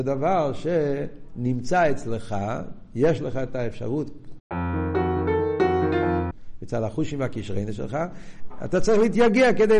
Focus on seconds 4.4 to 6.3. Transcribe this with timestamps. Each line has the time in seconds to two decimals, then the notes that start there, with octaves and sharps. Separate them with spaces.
4.51 F2
4.73 D#3
4.94 F2 F#4
5.16 D#3
5.27 A4
5.38 D#3
5.60 F2 F#4
5.82 D#3
5.92 F4
6.02 F2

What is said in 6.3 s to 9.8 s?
מצד החושים והקשריינה שלך, אתה צריך להתייגע כדי